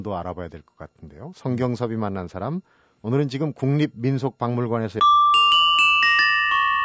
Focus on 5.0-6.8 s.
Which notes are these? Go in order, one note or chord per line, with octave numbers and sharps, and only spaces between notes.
D6
F7
F#7
E7
A#6
A6
C#6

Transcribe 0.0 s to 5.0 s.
더 알아봐야 될것 같은데요. 성경섭이 만난 사람 오늘은 지금 국립민속박물관에서